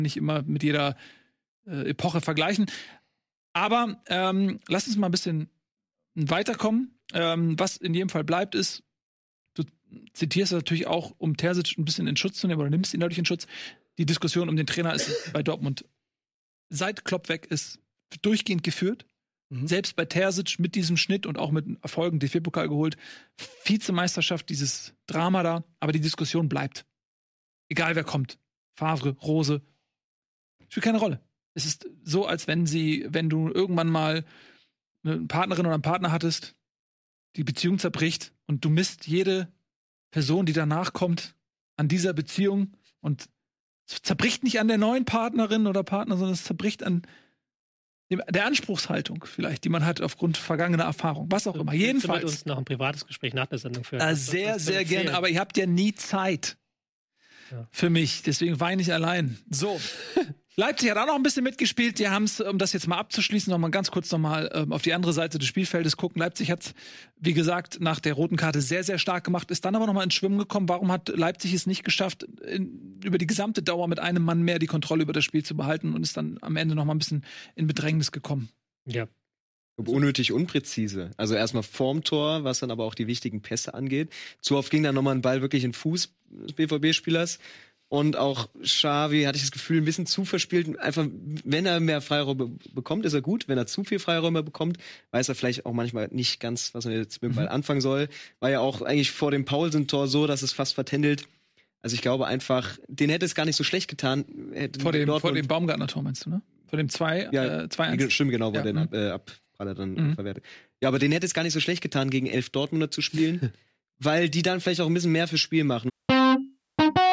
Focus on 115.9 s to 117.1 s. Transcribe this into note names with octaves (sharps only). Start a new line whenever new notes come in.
C4
D#4
F#4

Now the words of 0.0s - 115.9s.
nicht immer mit jeder äh, Epoche vergleichen. Aber ähm, lass uns mal ein bisschen weiterkommen. Ähm, was in jedem Fall bleibt, ist, du zitierst natürlich auch, um Terzic ein bisschen in Schutz zu nehmen oder nimmst ihn dadurch in Schutz. Die Diskussion um den Trainer ist bei Dortmund seit Klopp weg ist durchgehend geführt. Mhm. Selbst bei Terzic mit diesem Schnitt und auch mit Erfolgen DFB-Pokal geholt. Vizemeisterschaft, dieses Drama da. Aber die Diskussion bleibt. Egal wer kommt. Favre, Rose. Spielt keine Rolle. Es ist so, als wenn sie, wenn du irgendwann mal eine Partnerin oder einen Partner hattest, die Beziehung zerbricht und du misst jede Person, die danach kommt, an dieser Beziehung und es zerbricht nicht an der neuen Partnerin oder Partner, sondern es zerbricht an dem, der Anspruchshaltung vielleicht, die man hat aufgrund vergangener Erfahrung, was auch immer. Du mit Jedenfalls. uns noch ein privates Gespräch nach der Sendung führen. Was- sehr, sehr was gern, erzählen? aber ihr habt ja nie Zeit Ja. für mich, deswegen weine ich allein. So, Leipzig hat auch noch ein bisschen mitgespielt. Die haben es, um das jetzt mal abzuschließen, noch mal ganz kurz noch mal ähm, auf die andere Seite des Spielfeldes gucken. Leipzig hat, wie gesagt, nach der roten Karte sehr, sehr stark gemacht, ist dann aber noch mal ins Schwimmen gekommen. Warum hat Leipzig es nicht geschafft, in, über die gesamte Dauer mit einem Mann mehr die Kontrolle über das Spiel zu behalten und ist dann am Ende noch mal ein bisschen in Bedrängnis gekommen? Ja. unnötig unpräzise. Also erstmal vorm Tor, was dann aber auch die wichtigen Pässe angeht. Zu oft ging dann nochmal ein Ball wirklich in den Fuß des BVB-Spielers. Und auch Xavi hatte ich das Gefühl, ein bisschen zu verspielt. Einfach, wenn er mehr Freiräume bekommt, ist er gut. Wenn er zu viel Freiräume bekommt, weiß er vielleicht auch manchmal nicht ganz, was er jetzt mit dem Ball anfangen soll. War ja auch eigentlich vor dem Paulsen-Tor so, dass es fast vertändelt. Also ich glaube einfach, den hätte es gar nicht so schlecht getan. Vor dem, Dortmund- vor dem Baumgartner-Tor meinst du, ne? Vor dem 2 ja, äh, 2-1. Stimmt, genau, wo Ja, er den mhm. ab, äh, Abpraller dann Mhm. verwertet. Ja, aber den hätte es gar nicht so schlecht getan, gegen elf Dortmunder zu spielen. weil die dann vielleicht auch ein bisschen mehr fürs Spiel machen.